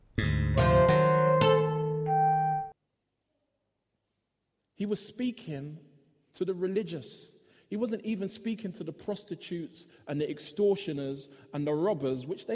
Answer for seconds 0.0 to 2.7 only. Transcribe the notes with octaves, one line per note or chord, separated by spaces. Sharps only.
D2 G#2
C3 F3 C5
D#3 F#3
A4
G5